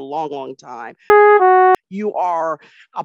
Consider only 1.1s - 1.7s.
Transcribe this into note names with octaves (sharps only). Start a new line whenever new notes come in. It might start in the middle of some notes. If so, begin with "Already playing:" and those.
Already playing: G#4
F#4